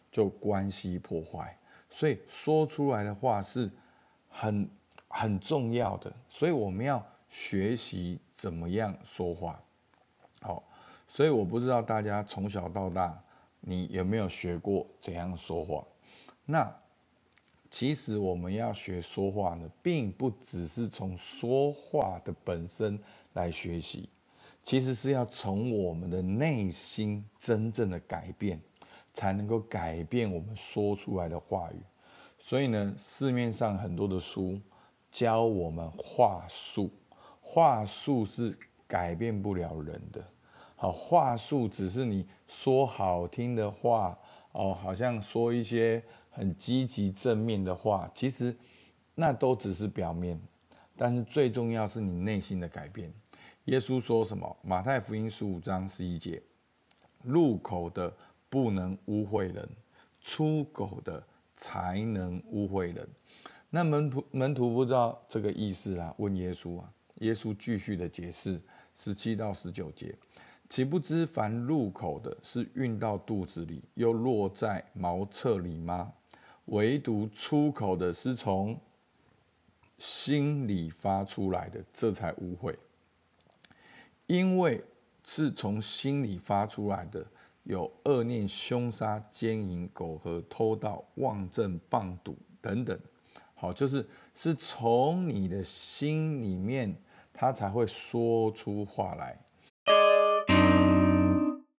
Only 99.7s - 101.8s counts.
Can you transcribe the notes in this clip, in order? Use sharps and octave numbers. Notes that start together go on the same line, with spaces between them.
G#4 D5 D#5
F#2 C4 D4 D#4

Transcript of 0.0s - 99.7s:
就关系破坏。所以说出来的话是很很重要的。所以我们要学习怎么样说话。好，所以我不知道大家从小到大。你有没有学过怎样说话？那其实我们要学说话呢，并不只是从说话的本身来学习，其实是要从我们的内心真正的改变，才能够改变我们说出来的话语。所以呢，市面上很多的书教我们话术，话术是改变不了人的。好，话术只是你说好听的话哦，好像说一些很积极正面的话，其实那都只是表面。但是最重要是你内心的改变。耶稣说什么？马太福音十五章十一节：入口的不能污秽人，出口的才能污秽人。那门徒门徒不知道这个意思啊，问耶稣啊。耶稣继续的解释十七到十九节。岂不知凡入口的，是运到肚子里，又落在茅厕里吗？唯独出口的，是从心里发出来的，这才污秽。因为是从心里发出来的，有恶念、凶杀、奸淫、苟合、偷盗、妄证、谤赌等等。好，就是是从你的心里面，他才会说出话来，